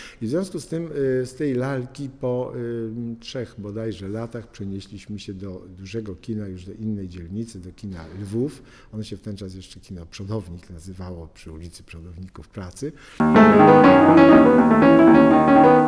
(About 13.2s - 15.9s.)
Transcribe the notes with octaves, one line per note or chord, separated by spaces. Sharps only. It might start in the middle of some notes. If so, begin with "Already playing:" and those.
Already playing: D#2
G#2 A3
G#3
D#3
B3
F#2 C#4
D#4
E3
C#4
D#4
D#2 C#4
B3
D#2
A3
E3 C#4
E4
D#2
C#4
D#3 D#4
C#4
D#3
B3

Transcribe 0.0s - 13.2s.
I w związku z tym z tej lalki po trzech bodajże latach przenieśliśmy się do dużego kina, już do innej dzielnicy, do kina Lwów. Ono się w ten czas jeszcze kino Przodownik nazywało przy ulicy Przodowników Pracy,